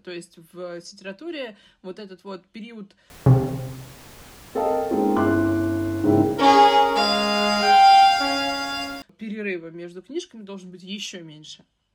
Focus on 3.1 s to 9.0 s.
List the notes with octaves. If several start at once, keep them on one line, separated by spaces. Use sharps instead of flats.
C3
C4 A4 A#4 D#5 F5 A5
G#3 A#3 C4 C#4 D#4 F4
G1 C#4 E4 C6 D6 F#6
G#2 C#3 A#3 C4 E4
C#4 G#4 A#4
G#3 F5
G5
C#4